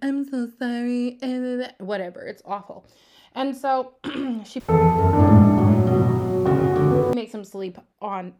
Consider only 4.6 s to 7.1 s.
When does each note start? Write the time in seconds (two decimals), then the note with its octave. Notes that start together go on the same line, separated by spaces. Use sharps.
4.68 E2 A4
4.98 F#2
5.13 D4
5.19 A2
5.27 G#2
5.57 A2 F#3
5.87 B2
6.02 F#3
6.45 C#3 F#4
6.76 D3
6.91 B3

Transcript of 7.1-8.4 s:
makes him sleep on